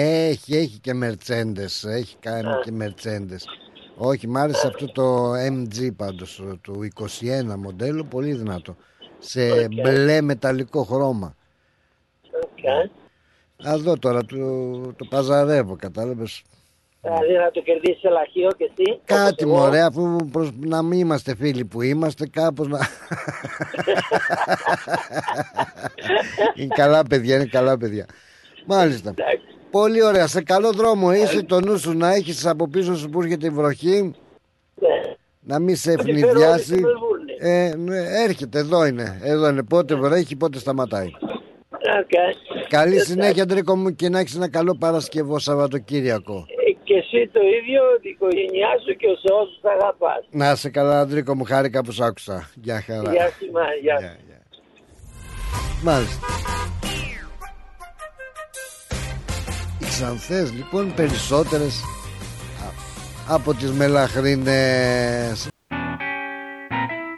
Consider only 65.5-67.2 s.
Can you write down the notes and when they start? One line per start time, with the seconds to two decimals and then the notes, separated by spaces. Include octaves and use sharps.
65.71 E2 B2 C#4 D4
66.00 C#4 G4
66.71 A#2 A3 C4 A#4 B4 A#5
66.89 E4 E5